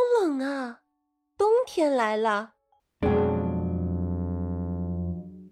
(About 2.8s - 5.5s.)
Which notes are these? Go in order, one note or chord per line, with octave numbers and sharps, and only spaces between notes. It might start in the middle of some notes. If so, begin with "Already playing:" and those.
F2 B2 F#3 G#3 D4 G#4 G5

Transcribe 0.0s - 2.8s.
冷啊！冬天来了。